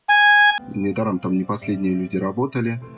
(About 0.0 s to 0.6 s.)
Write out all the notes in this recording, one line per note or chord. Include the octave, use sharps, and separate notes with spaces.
G#5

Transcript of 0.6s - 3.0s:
Недаром там не последние люди работали.